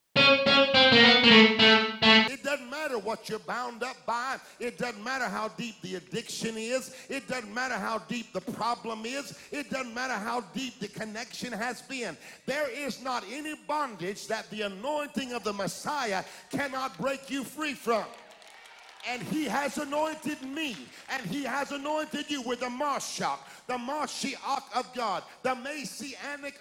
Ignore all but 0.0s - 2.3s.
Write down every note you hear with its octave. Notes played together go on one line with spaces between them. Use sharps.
C#4
C#4
C4
A#3
B3
A#3
A3
A3
A3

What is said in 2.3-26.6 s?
It doesn't matter what you're bound up by. It doesn't matter how deep the addiction is. It doesn't matter how deep the problem is. It doesn't matter how deep the connection has been. There is not any bondage that the anointing of the Messiah cannot break you free from. And he has anointed me, and he has anointed you with the Mashach, the Mashiach of God, the Messianic